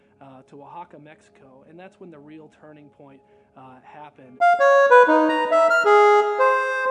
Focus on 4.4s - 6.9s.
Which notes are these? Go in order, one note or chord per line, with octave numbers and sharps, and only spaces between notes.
F5
C#5
B4
D#4
A#5
E5
F6
G#4
C5